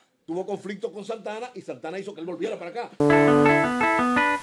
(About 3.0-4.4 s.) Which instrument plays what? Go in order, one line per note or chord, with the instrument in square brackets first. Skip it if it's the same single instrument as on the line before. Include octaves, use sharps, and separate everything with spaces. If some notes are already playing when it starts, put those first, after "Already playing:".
Already playing: [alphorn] D3
[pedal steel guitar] E4 A4
B3
E4 A4
B3
E4 A4
B3
D4 B4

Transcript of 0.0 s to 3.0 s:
tuvo conflicto con Santana y Santana hizo que él volviera para acá.